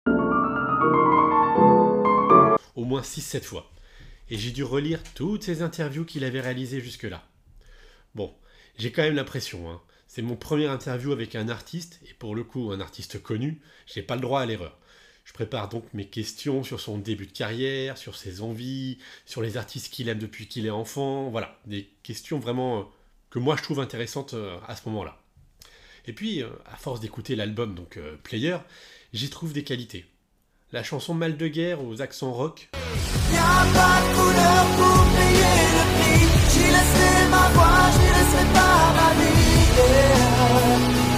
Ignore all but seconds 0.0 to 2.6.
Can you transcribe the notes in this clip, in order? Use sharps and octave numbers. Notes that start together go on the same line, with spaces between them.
C2 C3 F3 A3 D4 F6
C#6
D6
E6
F6
D#6
C#3 F3 A#3 D#4 C#6
C6
B5
C6
C#6
A5
A5
C#3 F3 G#3 B3 A5
C6
C#6
C#3 F#3 A3 C#4 E4 D6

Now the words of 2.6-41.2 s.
au moins 6-7 fois. Et j'ai dû relire toutes ces interviews qu'il avait réalisées jusque-là. Bon, j'ai quand même l'impression, hein, c'est mon premier interview avec un artiste, et pour le coup un artiste connu, j'ai pas le droit à l'erreur. Je prépare donc mes questions sur son début de carrière, sur ses envies, sur les artistes qu'il aime depuis qu'il est enfant, voilà, des questions vraiment euh, que moi je trouve intéressantes euh, à ce moment-là. Et puis, euh, à force d'écouter l'album, donc Player, j'y trouve des qualités. La chanson Mal de guerre aux accents rock.